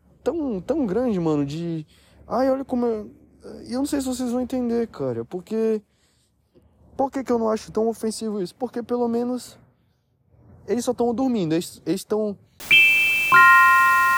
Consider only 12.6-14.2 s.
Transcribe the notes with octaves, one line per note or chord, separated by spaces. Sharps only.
D7 E7 G7
C6 F6 A#6